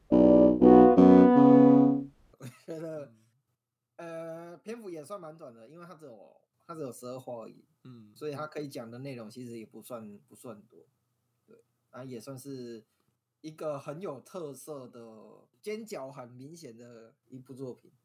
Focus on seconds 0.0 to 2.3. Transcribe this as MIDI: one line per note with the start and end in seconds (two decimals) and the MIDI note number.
0.12 0.55 35
0.12 0.47 40
0.12 0.47 74
0.61 0.84 35
0.61 0.92 59
0.61 0.92 65
0.61 0.92 66
0.97 1.24 42
0.97 2.00 59
1.36 2.03 49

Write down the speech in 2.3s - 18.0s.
我觉得，呃，篇幅也算蛮短的，因为它只有它只有十二话而已。嗯，所以它可以讲的内容其实也不算不算多。对，啊，也算是一个很有特色的尖角很明显的一部作品。